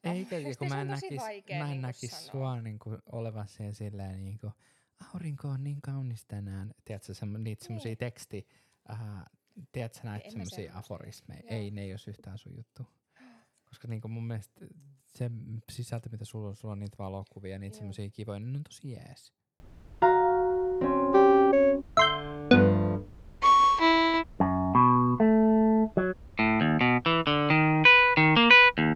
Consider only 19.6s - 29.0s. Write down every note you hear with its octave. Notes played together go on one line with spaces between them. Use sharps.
F#4 F5 A#5
C4 C#4
G4
C#5
D3 E5 C6 G6
G2 F3 A3 B3
C#6
E4
F#2
B2
A3
F#3
A2
D#2
B2
E3
D3
D#3
B4
D#3
A#3
B4
D#2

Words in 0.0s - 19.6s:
Eikä, Musta kun mä en näkis, vaikea mä en niinku näkis sua niinku olevan siellä silleen niinku, aurinko on niin kaunis tänään. Tiedätkö, semmo, niitä semmosia Niin. teksti, äh, tiedätkö näitä semmoista. aforismeja? Joo. Ei, ne ei olisi yhtään sun juttu. Koska niinku mun mielestä se sisältö, mitä sulla on, sulla on niitä valokuvia, niitä Joo. semmosia kivoja, niin ne on tosi jees.